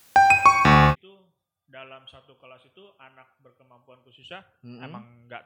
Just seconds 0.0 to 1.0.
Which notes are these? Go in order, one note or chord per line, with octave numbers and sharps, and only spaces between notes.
G5
D#7
C#6
D2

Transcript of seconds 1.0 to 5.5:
itu dalam satu kelas itu anak berkemampuan khususnya Mm-mm. emang nggak